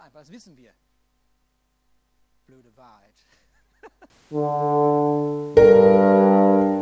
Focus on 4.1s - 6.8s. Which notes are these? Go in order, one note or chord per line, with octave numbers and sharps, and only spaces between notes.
D3
G2 A#4